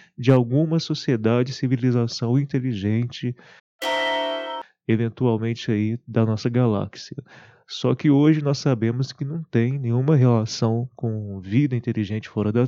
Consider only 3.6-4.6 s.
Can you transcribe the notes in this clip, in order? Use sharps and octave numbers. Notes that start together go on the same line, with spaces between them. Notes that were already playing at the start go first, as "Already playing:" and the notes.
D4 E4 F#4 A#4 C5 D#5 E5 G7